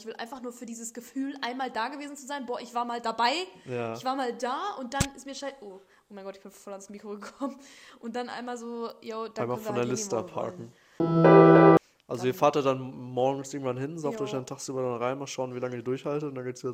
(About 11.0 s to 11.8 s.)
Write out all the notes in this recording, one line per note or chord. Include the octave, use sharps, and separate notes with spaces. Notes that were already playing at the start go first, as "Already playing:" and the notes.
Already playing: E3
G4 B4
G4 B4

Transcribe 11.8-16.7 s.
Also ihr fahrt ja dann morgens irgendwann hin, sauft Ja. euch dann tagsüber dann rein, mal schauen, wie lange ihr durchhaltet und dann geht's wieder